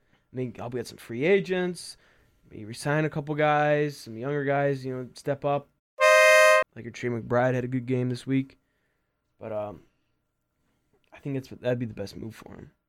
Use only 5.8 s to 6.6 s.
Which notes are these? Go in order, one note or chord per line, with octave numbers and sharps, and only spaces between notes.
C5 D#5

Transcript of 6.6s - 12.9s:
Like your Trey McBride had a good game this week. But um, I think it's that'd be the best move for him.